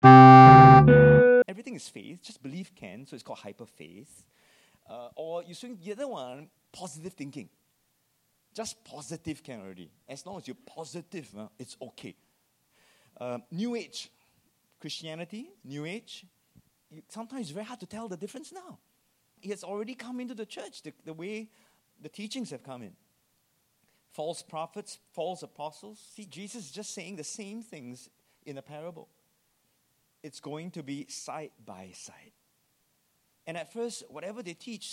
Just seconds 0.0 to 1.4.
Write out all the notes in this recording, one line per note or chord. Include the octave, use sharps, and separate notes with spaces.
C3 G4
D2
B3